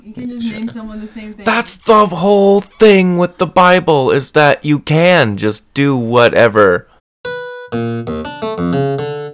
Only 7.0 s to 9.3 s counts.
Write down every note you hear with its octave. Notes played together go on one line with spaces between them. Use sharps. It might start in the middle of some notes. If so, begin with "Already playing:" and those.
B4
A#2
D#2
D4
A3
F2
C#3
D3